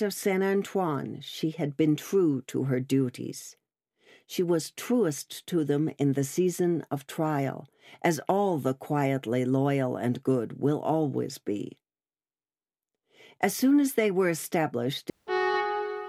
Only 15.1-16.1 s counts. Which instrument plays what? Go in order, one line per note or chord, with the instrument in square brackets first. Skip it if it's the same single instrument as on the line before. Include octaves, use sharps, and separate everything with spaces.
[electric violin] F#4 [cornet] G#4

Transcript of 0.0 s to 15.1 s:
of Saint Antoine, she had been true to her duties she was truest to them in the season of trial, as all the quietly loyal and good will always be. As soon as they were established